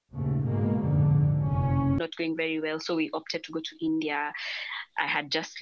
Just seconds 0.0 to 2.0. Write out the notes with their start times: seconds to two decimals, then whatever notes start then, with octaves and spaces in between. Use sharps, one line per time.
0.12 A#1 D#2 G#2 C#3 A3
0.44 G#2 B2 G#3 A#3
0.82 A#1 F2 G#2 B2 D3
1.44 F#1 F2 C3 C#4